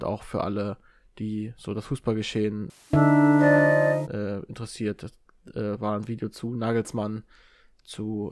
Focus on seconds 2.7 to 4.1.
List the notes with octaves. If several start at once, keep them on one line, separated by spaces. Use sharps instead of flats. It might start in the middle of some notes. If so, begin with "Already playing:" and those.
D3 D4 D#4 E5
F3 D5 D#5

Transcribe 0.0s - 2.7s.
auch für alle, die so das Fußballgeschehen